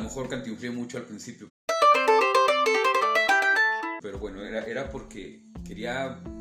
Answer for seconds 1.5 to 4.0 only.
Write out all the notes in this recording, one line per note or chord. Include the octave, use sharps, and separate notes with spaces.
E5
D5
C4 C5
A4
G4 C5
C5
C4 D5
A4
G4
C5
C5
A3 D5
E5
E4 G4 G5
G5
A3 A5
E4